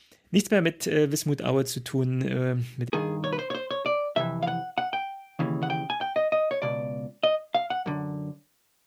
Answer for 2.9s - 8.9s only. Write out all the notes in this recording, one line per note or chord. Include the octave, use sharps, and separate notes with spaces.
G2 D#3 G#4
C#5
B4
C5
C#5
C5
C#5
D5
F2 C3 E3 E5
F5
F#5
F#5
G5
D#2 C#3 E3
F#5
G5
G#5
G5
D#5
D#5
C#5
C#2 B2 D5
D#5
F5
F#5
F#2 D3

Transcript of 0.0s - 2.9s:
nichts mehr mit äh, Wismut Aue zu tun, äh, mit